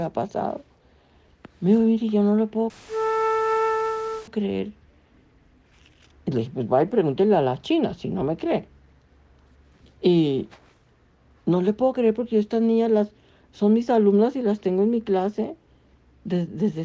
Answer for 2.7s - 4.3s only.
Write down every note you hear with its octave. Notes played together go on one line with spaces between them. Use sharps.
A4